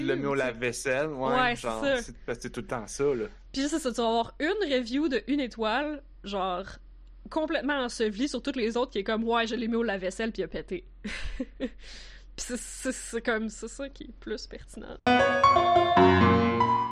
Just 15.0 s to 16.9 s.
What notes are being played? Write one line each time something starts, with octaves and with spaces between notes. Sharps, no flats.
B3
C#5
C#6
F4
F4
F#2
A#2
B5